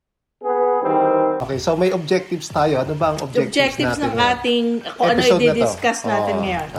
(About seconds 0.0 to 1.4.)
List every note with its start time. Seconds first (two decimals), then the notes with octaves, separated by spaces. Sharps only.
0.43 B3 G#4
0.82 D#3 E3 G3 C4